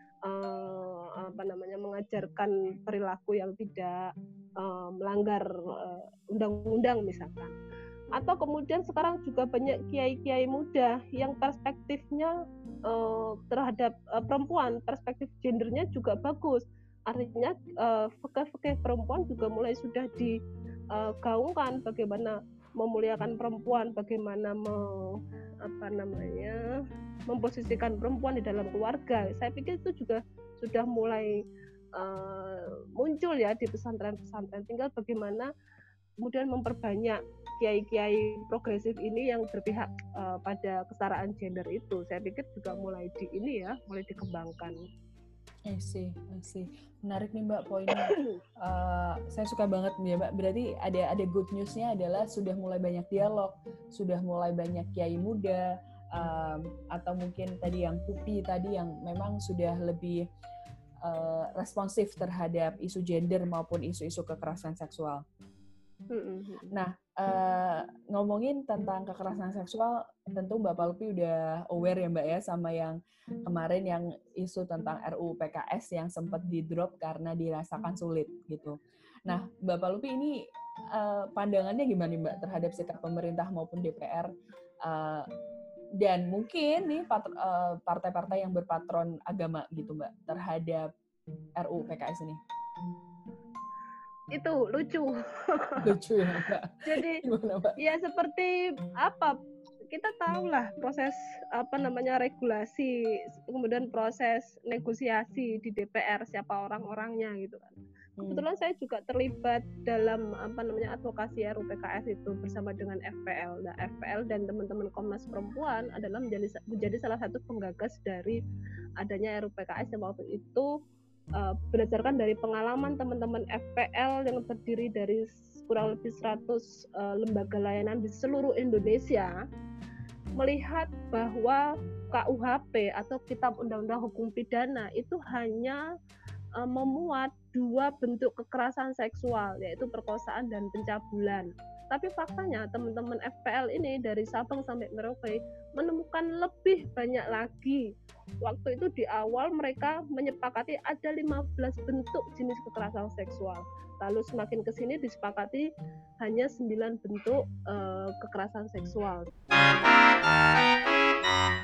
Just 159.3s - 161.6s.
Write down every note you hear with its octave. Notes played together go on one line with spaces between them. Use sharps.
C#3 G3 F4 G#5 D#6
A#3 C4 D4 E4 G4 A#4
D#2 A5 F6
B3 G5 A#5
C#4 E4 G#4
F#2 B5 A#6